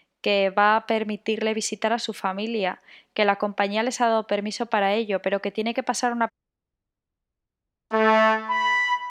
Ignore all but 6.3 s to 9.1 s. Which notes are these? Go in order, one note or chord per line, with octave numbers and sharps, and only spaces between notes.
A3
B5